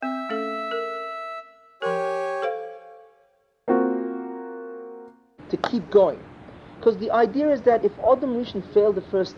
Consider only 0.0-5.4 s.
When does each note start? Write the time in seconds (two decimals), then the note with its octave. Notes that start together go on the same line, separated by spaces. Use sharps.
0.03 C4 E5
0.29 A3 C#4 A4
0.71 A#4
1.82 F3 G4 A#4 C#5 G#5
2.42 A4 C5 F5
3.68 A#3 C4 F4 F#4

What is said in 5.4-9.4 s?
to keep going. Because the idea is that if Adam Rishon failed the first